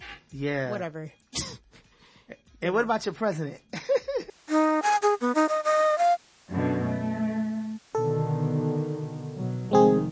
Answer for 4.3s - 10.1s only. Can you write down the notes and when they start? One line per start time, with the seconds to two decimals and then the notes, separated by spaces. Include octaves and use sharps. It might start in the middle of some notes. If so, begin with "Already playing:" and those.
4.49 D#4
4.83 G#5
5.02 G#4
5.21 B3
5.35 D#4
5.49 D#5
5.64 D#5
5.98 F5
6.50 F#2 B2 D3
6.83 A3
7.95 B2 D3 D#3 A4
9.36 B2 F#3
9.71 F1 D#3 G#3 C4 G#4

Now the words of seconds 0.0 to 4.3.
Yeah. whatever. And what about your president?